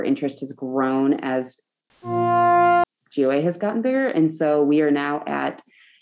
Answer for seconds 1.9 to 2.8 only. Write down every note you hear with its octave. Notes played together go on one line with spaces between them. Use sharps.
A#2 F3 F4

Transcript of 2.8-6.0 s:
GOA has gotten bigger. And so we are now at